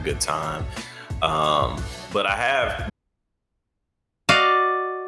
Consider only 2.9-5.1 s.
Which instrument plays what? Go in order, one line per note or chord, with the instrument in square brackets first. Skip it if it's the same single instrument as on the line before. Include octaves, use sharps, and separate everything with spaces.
[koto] F#4 D5 D#5 F5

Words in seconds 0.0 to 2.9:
good time. Um, but I have,